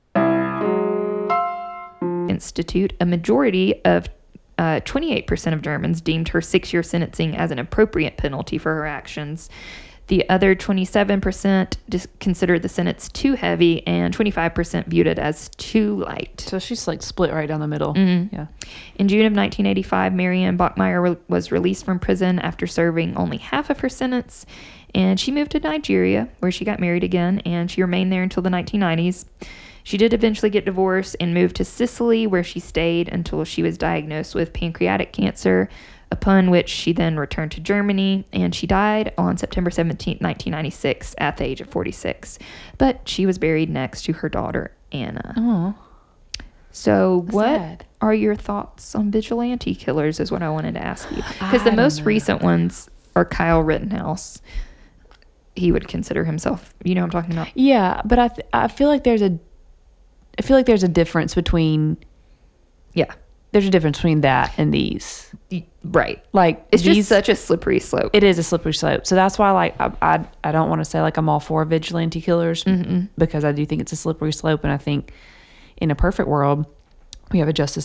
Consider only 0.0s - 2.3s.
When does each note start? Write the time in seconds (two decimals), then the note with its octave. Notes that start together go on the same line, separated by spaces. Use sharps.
0.15 C2 E4
0.61 F#3 G#3
1.30 F5 C6 E6
2.02 F3